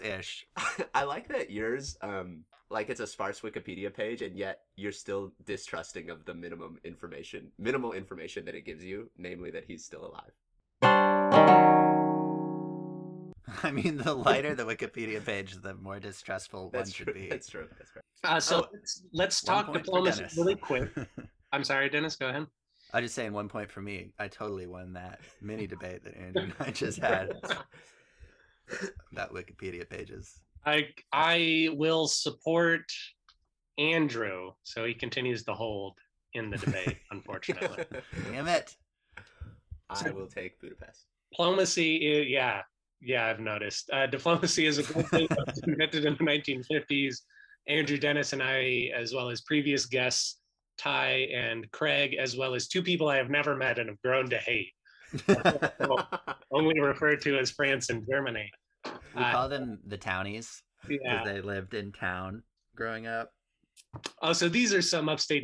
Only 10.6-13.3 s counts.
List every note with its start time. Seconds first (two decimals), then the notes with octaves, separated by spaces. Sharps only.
10.82 G3 D4 C5 C#5
11.32 D#3 G3 C#4
11.47 F#3 C#5